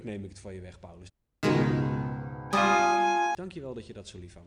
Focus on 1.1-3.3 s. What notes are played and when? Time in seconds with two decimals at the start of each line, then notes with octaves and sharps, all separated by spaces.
1.43 C#2 G#2 B2 D#3 G#3
2.53 G3 F4 G#5 A5 D#6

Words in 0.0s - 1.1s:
neem ik het van je weg, Paulus.